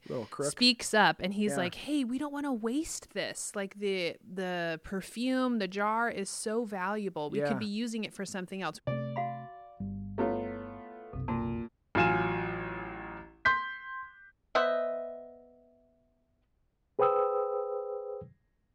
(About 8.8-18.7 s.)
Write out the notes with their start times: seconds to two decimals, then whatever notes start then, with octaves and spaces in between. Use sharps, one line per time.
8.87 C3 A3 D5
9.16 F#4 F5 B5
9.80 G1 G3
10.18 A3 B3 E4 F4 C#5
11.13 F#1 B1 C3 A4
11.28 A#2 F4 F#4 A5
11.95 A1 F#3 F4 G#5 E7
13.45 C6 G6 B6
14.55 B3 C5 D#5 E5
16.99 G#4 B4 C5 G5 D#6 E6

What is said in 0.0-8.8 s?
Little crook. Speaks up, and he's yeah. like, "Hey, we don't want to waste this. Like the the perfume, the jar is so valuable. We yeah. could be using it for something else.